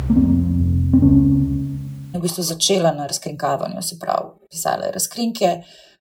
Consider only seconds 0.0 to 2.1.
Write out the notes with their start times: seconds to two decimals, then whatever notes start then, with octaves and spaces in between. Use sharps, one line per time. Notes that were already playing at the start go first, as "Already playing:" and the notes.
Already playing: C2
0.10 A#3
0.16 F2 C4
0.59 F1
0.93 C4
1.02 C#2 C#4